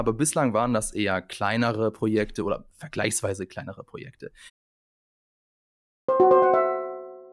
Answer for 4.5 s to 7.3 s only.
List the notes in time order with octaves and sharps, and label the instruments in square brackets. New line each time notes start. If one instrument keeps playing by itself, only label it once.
[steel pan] C5
F#4
C5
F#5
E5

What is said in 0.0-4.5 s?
aber bislang waren das eher kleinere Projekte oder vergleichsweise kleinere Projekte.